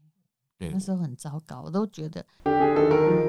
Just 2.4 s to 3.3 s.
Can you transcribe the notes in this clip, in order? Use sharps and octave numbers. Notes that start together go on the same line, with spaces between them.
D3 G4
D3 G#4
D#3 A4
D#3 A#4
F3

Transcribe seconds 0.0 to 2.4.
对，那时候很糟糕，我都觉得。